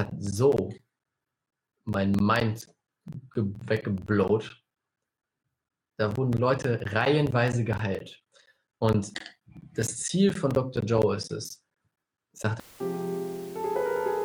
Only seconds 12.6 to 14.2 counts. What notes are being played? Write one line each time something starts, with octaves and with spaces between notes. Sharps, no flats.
C3 F3 G#3 G4
A4
G#4
B4
A#4
A4
G#4